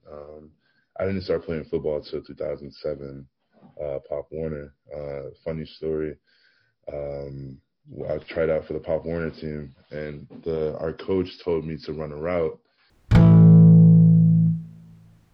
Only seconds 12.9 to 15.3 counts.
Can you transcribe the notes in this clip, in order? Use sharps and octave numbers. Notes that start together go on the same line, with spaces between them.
A2 E3